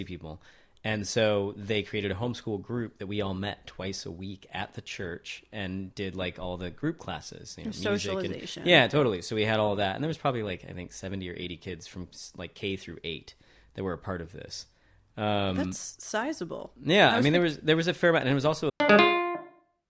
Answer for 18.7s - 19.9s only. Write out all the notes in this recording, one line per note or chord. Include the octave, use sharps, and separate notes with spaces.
D4
G#3
F4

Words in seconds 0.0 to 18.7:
people. And so they created a homeschool group that we all met twice a week at the church and did like all the group classes, you know, music and- Socialization. yeah, totally. So we had all that, and there was probably like I think seventy or eighty kids from like K through eight that were a part of this. Um, that's sizable. yeah, I, was mean there was there was a fair amount, and it was also